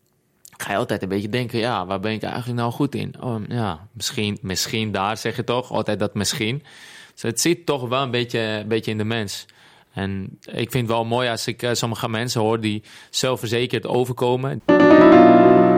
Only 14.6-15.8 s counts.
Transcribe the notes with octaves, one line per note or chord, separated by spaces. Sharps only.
F#3 D4
D4
F#3
D#4
F#3 E4
B2 F4
B2
B2
F#3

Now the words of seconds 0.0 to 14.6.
Ga je altijd een beetje denken, ja, waar ben ik eigenlijk nou goed in? Oh, ja, misschien, misschien daar, zeg je toch? Altijd dat misschien. Dus het zit toch wel een beetje, een beetje in de mens. En ik vind het wel mooi als ik eh, sommige mensen hoor die zelfverzekerd overkomen.